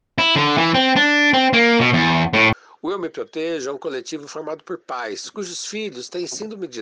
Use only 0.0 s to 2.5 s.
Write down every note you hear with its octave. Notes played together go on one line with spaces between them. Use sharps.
E4
D3
E3
C4
D4
C4
A#3
B2
E2
A2